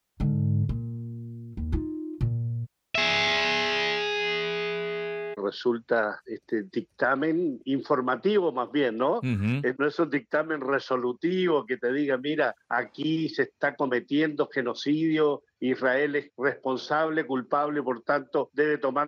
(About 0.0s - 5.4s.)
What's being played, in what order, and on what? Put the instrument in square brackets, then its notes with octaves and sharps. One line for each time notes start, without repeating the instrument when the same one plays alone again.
[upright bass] G#2 D3
A#2
D#2
D#4 F4
A#2
[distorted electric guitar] G#4 E5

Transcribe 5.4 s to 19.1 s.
resulta este dictamen informativo más bien, ¿no? Eh, no es un dictamen resolutivo que te diga, mira, aquí se está cometiendo genocidio, Israel es responsable, culpable, por tanto debe tomar